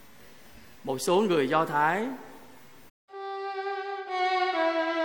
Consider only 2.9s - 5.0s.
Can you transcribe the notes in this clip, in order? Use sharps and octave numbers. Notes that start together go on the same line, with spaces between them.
G4
F#4
E4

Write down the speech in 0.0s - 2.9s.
Một số người Do Thái